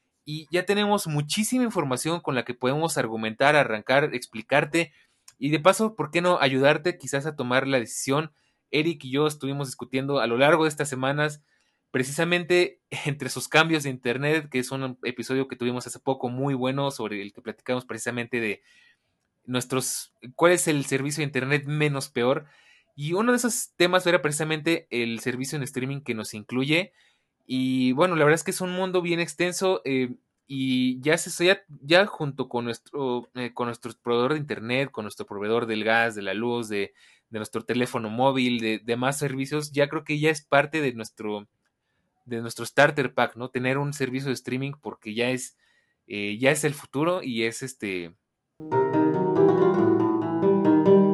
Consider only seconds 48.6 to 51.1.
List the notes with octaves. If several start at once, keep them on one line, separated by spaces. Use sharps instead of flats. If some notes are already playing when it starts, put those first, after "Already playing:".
Already playing: D#3
C3 A#4
D#3
F#3
E3 G4
F#4
G3 F4
A2 F#4
A2
E3
G3
D#3
G3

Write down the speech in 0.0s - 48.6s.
Y ya tenemos muchísima información con la que podemos argumentar, arrancar, explicarte y de paso, ¿por qué no ayudarte quizás a tomar la decisión? Eric y yo estuvimos discutiendo a lo largo de estas semanas precisamente entre sus cambios de internet, que es un episodio que tuvimos hace poco muy bueno sobre el que platicamos precisamente de nuestros cuál es el servicio de internet menos peor y uno de esos temas era precisamente el servicio en streaming que nos incluye y bueno, la verdad es que es un mundo bien extenso eh, y ya se ya, ya junto con nuestro eh, con nuestro proveedor de internet, con nuestro proveedor del gas, de la luz, de, de nuestro teléfono móvil, de, de, más servicios, ya creo que ya es parte de nuestro de nuestro starter pack, ¿no? Tener un servicio de streaming porque ya es eh, ya es el futuro y es este